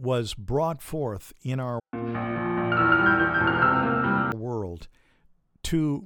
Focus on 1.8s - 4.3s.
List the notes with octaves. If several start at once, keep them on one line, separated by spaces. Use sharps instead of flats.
A#2
A#1
F3
A#1
F6
E2 E6
F6
G3
G6
E3 G6
G6
E1
F6
C3 E6
A#3
G3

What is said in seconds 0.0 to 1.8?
was brought forth in our